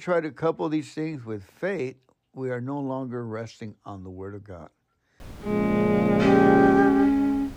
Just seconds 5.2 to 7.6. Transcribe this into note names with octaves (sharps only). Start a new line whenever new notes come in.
A#2 C#3 F3 G#3
C#4 G4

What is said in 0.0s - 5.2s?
try to couple these things with fate, we are no longer resting on the Word of God.